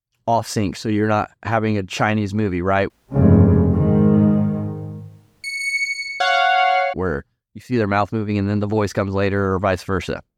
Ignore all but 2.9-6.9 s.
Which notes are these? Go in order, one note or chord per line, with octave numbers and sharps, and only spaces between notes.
F1 G2 C#3 G#3
G#2 D#3
C#7
C#7
C#5 F5 F#5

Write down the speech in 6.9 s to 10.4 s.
Where you see their mouth moving and then the voice comes later or vice versa.